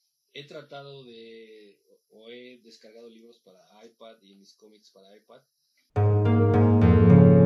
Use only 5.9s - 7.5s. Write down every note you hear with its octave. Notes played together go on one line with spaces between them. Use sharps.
G#2
A#3
G#2
F2
C#3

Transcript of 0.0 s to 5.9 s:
He tratado de, o he descargado libros para iPad y mis cómics para iPad,